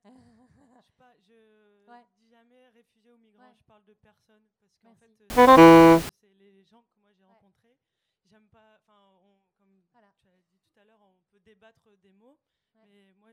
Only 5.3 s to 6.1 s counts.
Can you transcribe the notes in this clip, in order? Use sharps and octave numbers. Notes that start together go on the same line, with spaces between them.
B3
C4
E3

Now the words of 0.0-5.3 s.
Je pas, je Ouais. dis jamais réfugiés ou migrants, Ouais. je parle de personnes parce qu'en fait euh,